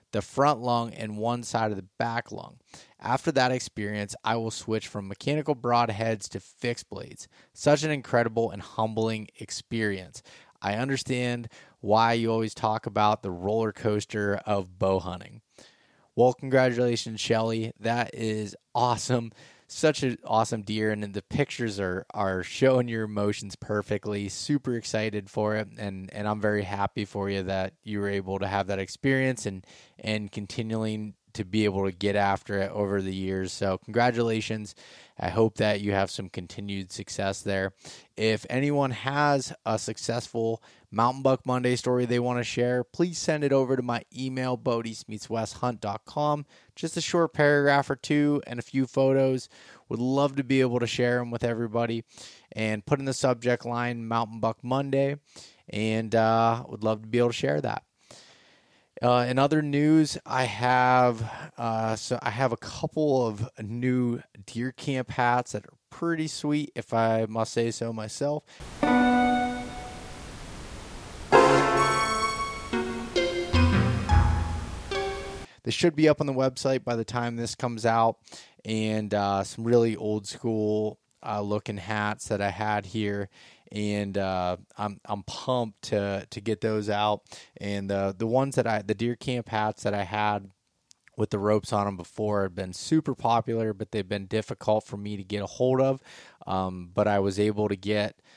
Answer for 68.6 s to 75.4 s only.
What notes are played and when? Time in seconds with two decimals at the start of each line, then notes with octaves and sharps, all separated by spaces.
68.83 B3 D4 F#5
71.32 C#3 A3 F4 G#4 A#4 C5
71.77 C#6
72.73 A#3 F#4
73.16 F4 C5
73.53 F2 B3 C5 D#7
73.73 A#2 F3 G3
74.09 A#1 E2 G#5
74.91 G4 C#5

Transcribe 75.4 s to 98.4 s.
They should be up on the website by the time this comes out, and uh, some really old school uh, looking hats that I had here, and uh, I'm I'm pumped to to get those out. And the the ones that I the deer camp hats that I had with the ropes on them before had been super popular, but they've been difficult for me to get a hold of. Um, but I was able to get